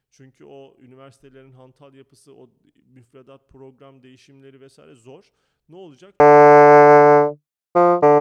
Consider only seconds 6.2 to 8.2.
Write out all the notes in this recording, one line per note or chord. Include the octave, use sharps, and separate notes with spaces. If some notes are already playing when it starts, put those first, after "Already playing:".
Already playing: D3
F3
D3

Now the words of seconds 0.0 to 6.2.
Çünkü o üniversitelerin hantal yapısı, o müfredat program değişimleri vesaire zor. Ne olacak?